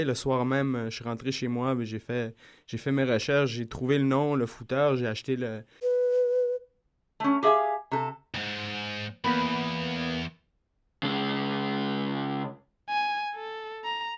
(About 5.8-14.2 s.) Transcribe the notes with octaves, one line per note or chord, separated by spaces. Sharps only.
B4
A3 C#4
G4 G#4 E5 F5 G#5
C3 A4
D2 G#2
E2 A#3 B3 B5
C#3 G#3
G#5
A4
A#5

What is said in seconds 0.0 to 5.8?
Le soir même, je suis rentré chez moi, ben, j'ai fait j'ai fait mes recherches, j'ai trouvé le nom, le footer, j'ai acheté le,